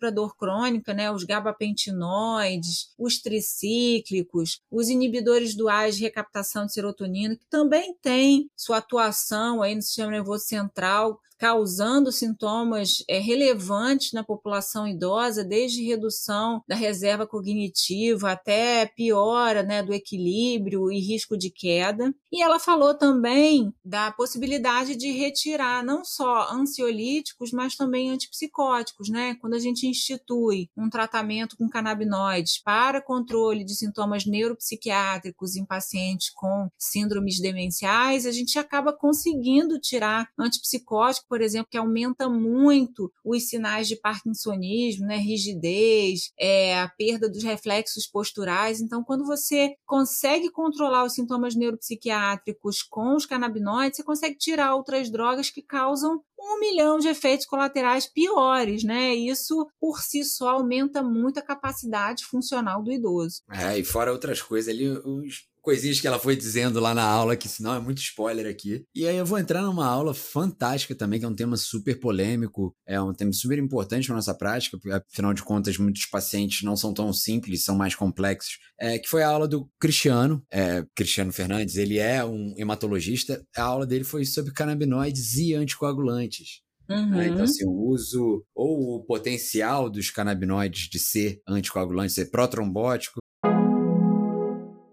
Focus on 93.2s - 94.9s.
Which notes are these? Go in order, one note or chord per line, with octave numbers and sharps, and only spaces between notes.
F3 G#3 B3 G#4